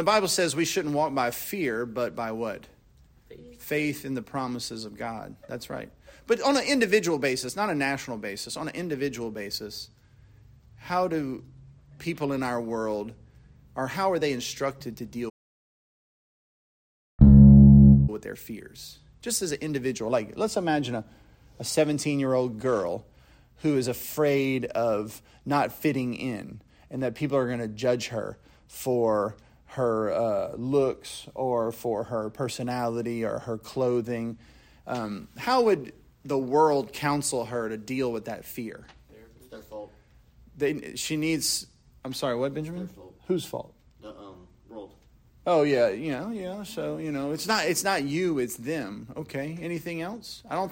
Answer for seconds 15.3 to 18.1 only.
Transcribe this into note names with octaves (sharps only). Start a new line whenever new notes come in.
C#2